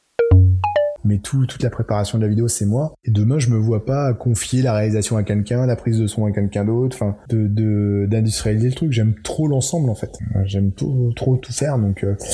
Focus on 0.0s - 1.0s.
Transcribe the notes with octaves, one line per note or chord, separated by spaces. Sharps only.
A#4
F#2
G#5
D5